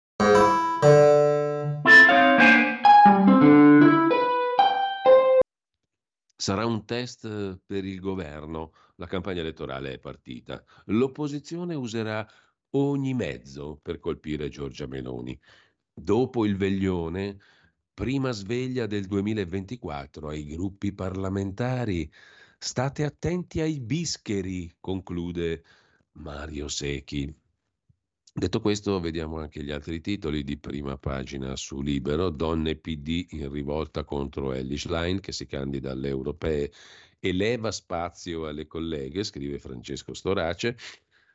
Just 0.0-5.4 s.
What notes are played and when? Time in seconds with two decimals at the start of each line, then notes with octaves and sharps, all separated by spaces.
0.20 G#2
0.35 E4
0.83 D3
1.85 C4 E4 F4 A4
2.09 C4 D#4 C#5 F5
2.38 A#3 B3 D4 C5 F#5 G#5
2.85 G#5
3.05 G3
3.27 C4
3.41 D3
3.81 E4
4.11 B4
4.59 G5
5.06 C5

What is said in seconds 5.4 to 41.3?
Sarà un test per il governo, la campagna elettorale è partita. L'opposizione userà ogni mezzo per colpire Giorgia Meloni. Dopo il veglione, prima sveglia del 2024 ai gruppi parlamentari. State attenti ai bischeri, conclude Mario Secchi. Detto questo, vediamo anche gli altri titoli di prima pagina su Libero. Donne PD in rivolta contro Ellis Line che si candida alle europee e leva spazio alle colleghe, scrive Francesco Storace.